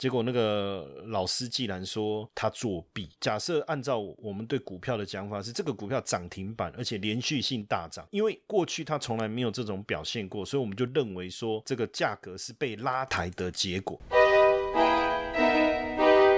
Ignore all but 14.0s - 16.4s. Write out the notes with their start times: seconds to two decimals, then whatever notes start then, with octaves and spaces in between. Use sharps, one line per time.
14.12 G4 B4 D#5
14.74 A#3 E4 G#4 B4 G5
15.36 B3 D#4 A#4 E5
15.98 D#4 G4 B4